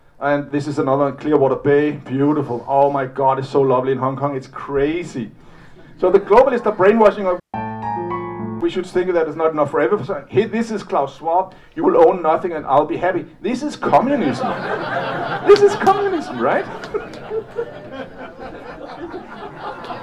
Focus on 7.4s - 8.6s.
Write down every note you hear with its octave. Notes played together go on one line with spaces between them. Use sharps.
A2 G5 A5
G#5 A#5
F3
B5 C#6
A2